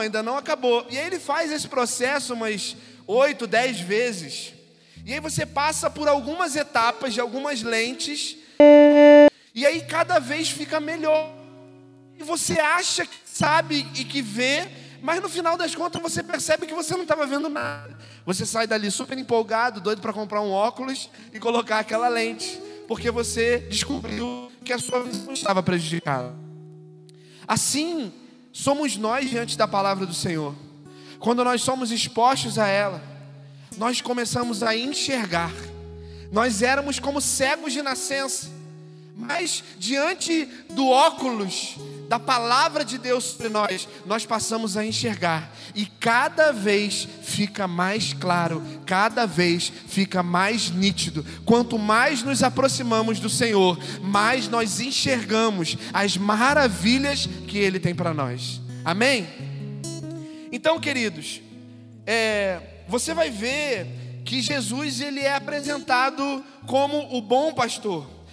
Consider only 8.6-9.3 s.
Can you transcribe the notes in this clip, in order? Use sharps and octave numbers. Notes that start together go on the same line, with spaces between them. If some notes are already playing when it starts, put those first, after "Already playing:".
Already playing: D4
D4